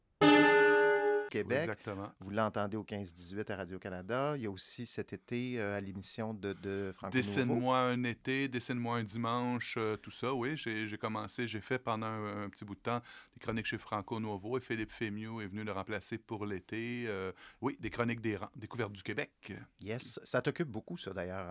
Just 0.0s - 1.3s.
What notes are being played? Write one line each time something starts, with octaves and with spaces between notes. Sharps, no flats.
D4 G#4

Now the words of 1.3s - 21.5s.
Québec. exactement. Vous l'entendez au 15-18 à Radio-Canada. Il y a aussi cet été euh, à l'émission de, de Franco Dessine-moi un été, dessine-moi un dimanche, tout ça. Oui, j'ai commencé, j'ai fait pendant un, petit bout de temps des chroniques chez Franco Nouveau et Philippe Fémieux est venu le remplacer pour l'été. oui, des chroniques des découverte du Québec. Yes, ça t'occupe beaucoup, ça d'ailleurs.